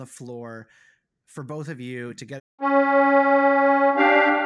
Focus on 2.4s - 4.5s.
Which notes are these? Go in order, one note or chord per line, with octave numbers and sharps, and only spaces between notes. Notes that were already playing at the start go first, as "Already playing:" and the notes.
C#4
D4 G4 F5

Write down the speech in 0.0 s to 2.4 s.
the floor for both of you to get